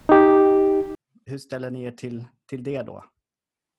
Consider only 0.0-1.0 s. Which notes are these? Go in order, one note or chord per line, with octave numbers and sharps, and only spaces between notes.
D#4 G4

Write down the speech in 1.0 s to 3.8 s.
hur ställer ni er till, till det då?